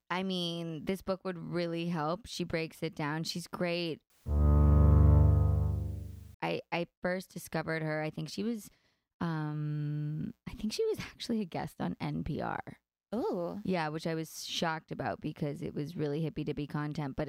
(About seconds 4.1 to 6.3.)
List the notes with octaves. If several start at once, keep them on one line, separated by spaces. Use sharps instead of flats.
D2 G2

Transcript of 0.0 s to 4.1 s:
I mean, this book would really help. She breaks it down. She's great.